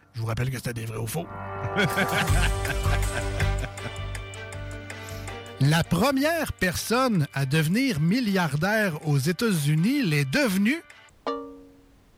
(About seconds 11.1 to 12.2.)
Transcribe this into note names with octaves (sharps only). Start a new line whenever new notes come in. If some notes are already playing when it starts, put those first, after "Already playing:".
C#4 A#4 D5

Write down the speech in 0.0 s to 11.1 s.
Je vous rappelle que c'était des vrais ou faux. La première personne à devenir milliardaire aux États-Unis l'est devenue